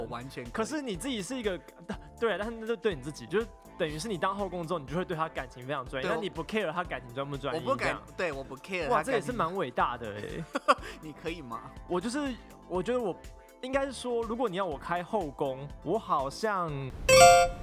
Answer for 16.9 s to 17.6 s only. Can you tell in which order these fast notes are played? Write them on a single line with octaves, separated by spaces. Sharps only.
C5 C#6 D6 F5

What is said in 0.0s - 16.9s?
我完全可以是你自己是一个，对，但是那就对你自己，就是 等于是你当后宫之后，你就会对他感情非常专一，对我但你不 care 他感情专不专一，我不敢对，我不 care 哇，他这也是蛮伟大的哎。你可以吗？我就是，我觉得我应该是说，如果你要我开后宫，我好像